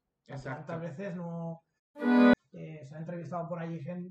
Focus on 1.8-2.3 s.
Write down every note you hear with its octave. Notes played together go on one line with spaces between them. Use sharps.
G#3 B3 D4 B4